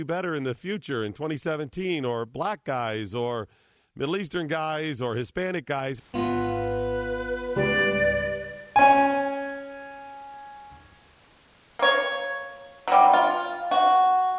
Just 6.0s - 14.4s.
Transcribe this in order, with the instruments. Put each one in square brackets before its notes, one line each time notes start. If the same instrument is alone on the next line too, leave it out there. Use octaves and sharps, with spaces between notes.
[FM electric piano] G#1 [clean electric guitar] B3 F4 [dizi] B4
[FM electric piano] C#2 G#2 G3 [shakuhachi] D5
[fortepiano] C#4 G#5
[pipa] A#3 C#5
F#3 G3
F4
F#4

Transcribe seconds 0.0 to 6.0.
better in the future in 2017," or black guys, or Middle Eastern guys, or Hispanic guys.